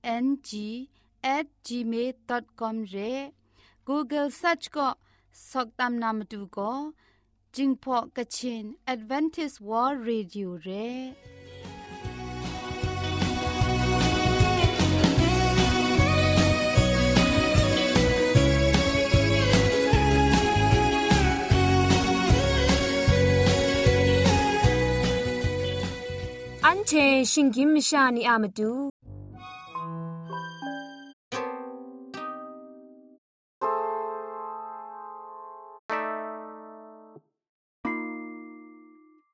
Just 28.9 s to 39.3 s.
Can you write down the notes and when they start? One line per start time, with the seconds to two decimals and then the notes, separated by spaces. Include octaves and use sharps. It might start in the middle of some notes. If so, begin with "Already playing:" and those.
29.04 G1
29.37 F#5 C#6 D#6
29.75 E3 C6
30.30 G4 C5 B5 G6
30.62 C#4 D5
31.32 B3 C4 G4 C5 C#5 A5
32.14 D#4 G4
33.61 A3 G#4 A4 C5
35.90 A3 D#4 D5 E5
37.85 A#3 D#4 F4 B5 D6 C7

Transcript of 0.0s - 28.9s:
N G at gmail.com re Google search ก็ สกตามนามดูก็ จิงพอกะชิน Advantage World Radio เอันเช ชิงกิมชาในอามาดู